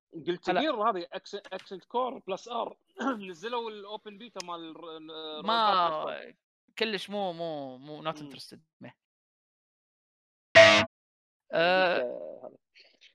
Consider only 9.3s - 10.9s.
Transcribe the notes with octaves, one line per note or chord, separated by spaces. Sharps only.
G#2 E5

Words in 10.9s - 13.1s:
آه،